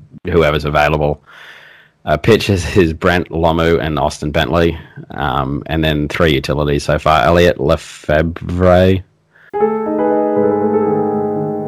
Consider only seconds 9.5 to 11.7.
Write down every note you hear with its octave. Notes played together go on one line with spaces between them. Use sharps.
G#4
A3 A4
D#4
G#4 B4
D#4
G#2 B4
A4
G#4 B4
A3
A4
D#3 G#4
A4
G#2
D#3